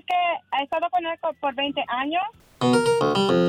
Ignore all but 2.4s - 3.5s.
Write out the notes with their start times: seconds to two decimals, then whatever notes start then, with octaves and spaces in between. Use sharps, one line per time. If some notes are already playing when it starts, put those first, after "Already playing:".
2.62 B2
2.73 A#4
2.86 A#4
3.01 D2
3.15 G3
3.29 F2